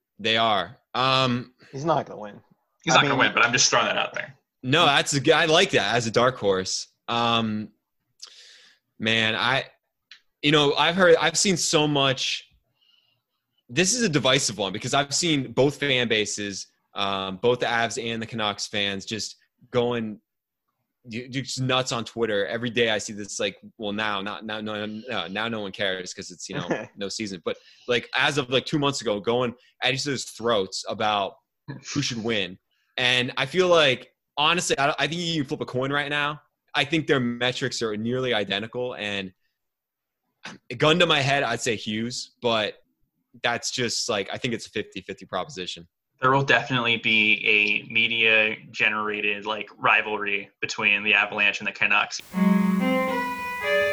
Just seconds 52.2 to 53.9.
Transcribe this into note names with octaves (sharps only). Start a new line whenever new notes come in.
F#3 G#3
C4
B4
G#4 D5